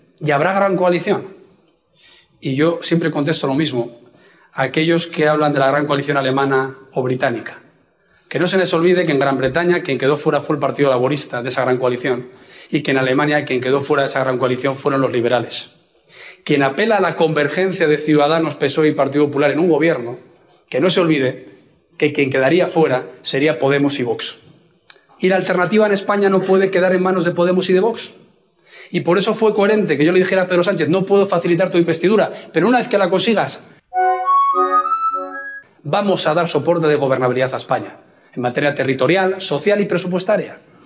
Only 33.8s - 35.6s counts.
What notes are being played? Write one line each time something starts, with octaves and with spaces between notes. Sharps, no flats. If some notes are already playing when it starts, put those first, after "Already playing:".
F#4 C5 F#5
C#6
C#4 F#4 C#5 D#6
E6
C#4 F#4 C#5 E6
G#6